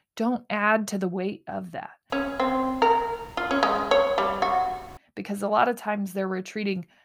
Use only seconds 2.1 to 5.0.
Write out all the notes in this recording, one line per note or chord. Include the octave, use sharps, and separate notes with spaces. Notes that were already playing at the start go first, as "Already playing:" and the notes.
C#4
C4
A#4
F4
C#4
G#3
C#5
G3
F#4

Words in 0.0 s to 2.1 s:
Don't add to the weight of that